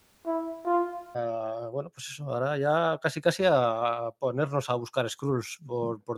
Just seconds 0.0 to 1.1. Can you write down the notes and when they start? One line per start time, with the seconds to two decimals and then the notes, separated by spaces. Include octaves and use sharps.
0.26 E4
0.66 F4